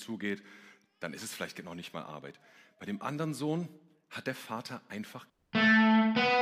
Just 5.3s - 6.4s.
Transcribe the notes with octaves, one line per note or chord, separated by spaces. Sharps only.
A3
B3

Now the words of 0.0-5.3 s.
zugeht, dann ist es vielleicht noch nicht mal Arbeit. Bei dem anderen Sohn hat der Vater einfach